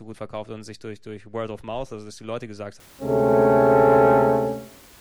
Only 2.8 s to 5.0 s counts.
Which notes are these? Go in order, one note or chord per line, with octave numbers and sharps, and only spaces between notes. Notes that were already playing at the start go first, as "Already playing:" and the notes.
D2 C3 G#3 A3 C#4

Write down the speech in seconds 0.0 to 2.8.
so gut verkauft und sich durch, durch Word of Mouth, also dass die Leute gesagt